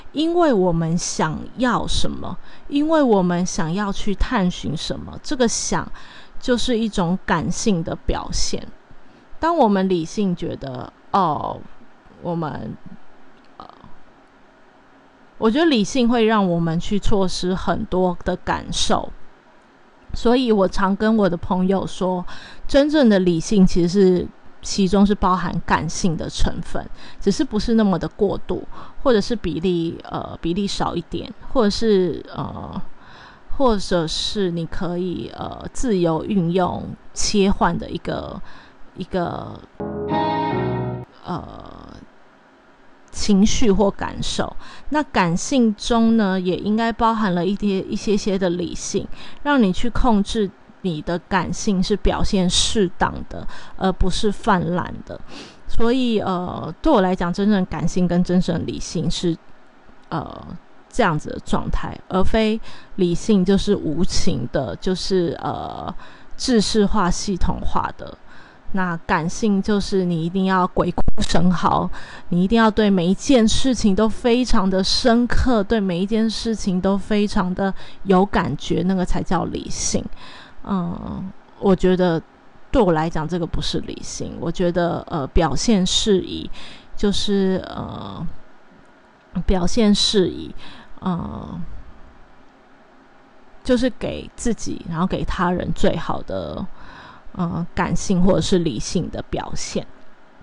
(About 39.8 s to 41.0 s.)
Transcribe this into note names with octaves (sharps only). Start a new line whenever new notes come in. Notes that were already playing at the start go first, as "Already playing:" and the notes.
Already playing: E2 C#3 G#3
G#2 E3 G#3 C#4 D#4
C#2 B2 F#3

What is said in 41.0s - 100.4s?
呃情绪或感受。那感性中呢，也应该包含了一些一些些的理性，让你去控制。你的感性是表现适当的，而不是泛滥的。所以，呃，对我来讲，真正感性跟真正理性是，呃，这样子的状态，而非理性就是无情的，就是呃，制式化、系统化的。那感性就是你一定要鬼生蚝，你一定要对每一件事情都非常的深刻，对每一件事情都非常的有感觉，那个才叫理性。嗯，我觉得对我来讲，这个不是理性。我觉得，呃，表现适宜，就是呃，表现适宜，呃，就是给自己，然后给他人最好的，呃，感性或者是理性的表现。